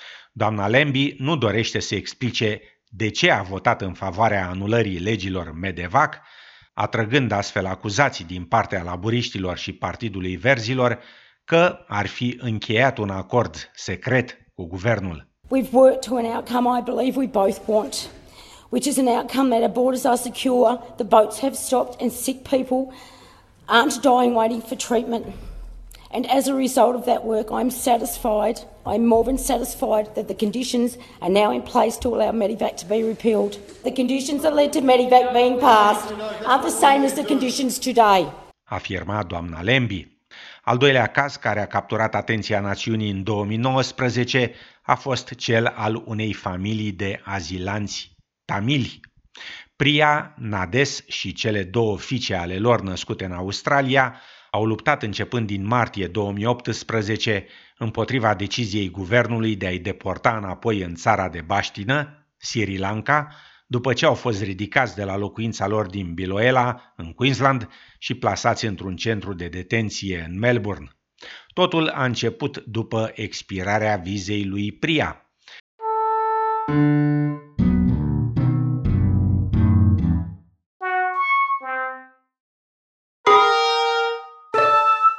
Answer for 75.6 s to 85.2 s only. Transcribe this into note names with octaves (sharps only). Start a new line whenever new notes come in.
A4
D3
D#1 F#3 A#3 B3
D2 A#2
B2 D#3 C4
F#1 B1 G2 A#2
F#2 A2 D#3
E2 G2
F#4
C#6
C4
G#4 A#4 G5 B5 D#6 C7
A4 D5 A5 E6